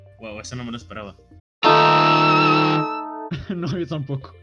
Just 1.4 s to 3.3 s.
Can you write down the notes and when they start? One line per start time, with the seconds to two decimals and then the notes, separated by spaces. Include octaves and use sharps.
1.64 D#3 A3 D#4 F4 E6